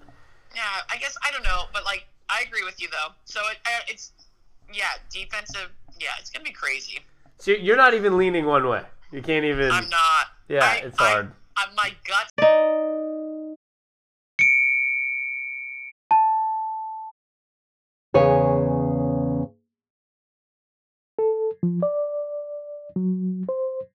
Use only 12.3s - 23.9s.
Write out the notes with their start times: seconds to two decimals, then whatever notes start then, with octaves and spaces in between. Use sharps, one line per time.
12.38 D#4 D5
14.39 C#7 D7
16.11 A5
18.14 E2 C#3 C#5 G#5
21.19 A4
21.63 F3
21.82 D5
22.96 F#3
23.49 C5